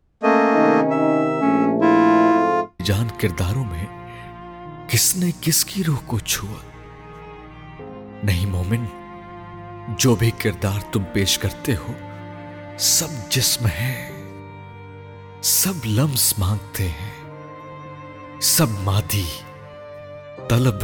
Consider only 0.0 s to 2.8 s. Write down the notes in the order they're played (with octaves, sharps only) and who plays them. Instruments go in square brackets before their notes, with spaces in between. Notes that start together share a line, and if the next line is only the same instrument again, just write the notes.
[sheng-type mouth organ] A3 A#3 D#5 [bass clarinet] C#4
[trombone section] C3 D#3 D#4
[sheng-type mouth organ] E5
[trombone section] A#1 A3 [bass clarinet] C#4
[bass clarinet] E4 [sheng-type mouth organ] F4
[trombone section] F2 G#2 A3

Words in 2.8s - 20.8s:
جان کرداروں میں کس نے کس کی روح کو چھوا؟ نہیں مومن، جو بھی کردار تم پیش کرتے ہو، سب جسم ہے، سب لمس مانگتے ہیں، سب مادی، طلب